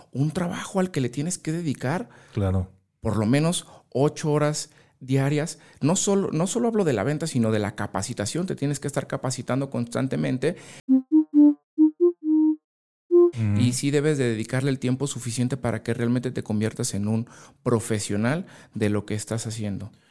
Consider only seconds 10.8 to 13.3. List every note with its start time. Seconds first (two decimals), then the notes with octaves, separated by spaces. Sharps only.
10.89 C4
11.12 D#4
11.34 D4
11.78 D#4
12.00 F4
12.23 D#4
13.11 F4